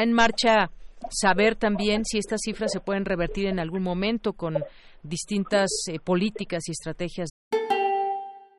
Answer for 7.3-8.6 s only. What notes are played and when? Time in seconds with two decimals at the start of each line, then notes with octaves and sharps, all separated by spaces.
7.52 A4
7.70 G4